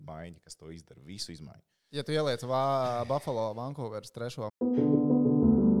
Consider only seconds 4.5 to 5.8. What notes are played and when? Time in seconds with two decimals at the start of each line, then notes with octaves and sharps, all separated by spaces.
4.61 B3
4.77 D3
4.93 D3
5.10 B3
5.25 D3
5.42 D2
5.58 G3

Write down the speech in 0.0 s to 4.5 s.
maiņa, kas to izdara. Visu izmaiņu. Ja tu ieliec vā, Buffalo Vankūveras trešo